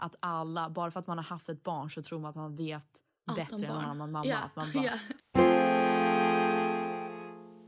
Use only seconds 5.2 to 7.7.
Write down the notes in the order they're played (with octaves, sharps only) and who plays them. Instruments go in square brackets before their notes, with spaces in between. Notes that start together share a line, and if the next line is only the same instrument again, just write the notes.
[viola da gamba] F3 A3 G#4 [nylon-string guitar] C4 F4 C5 [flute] G5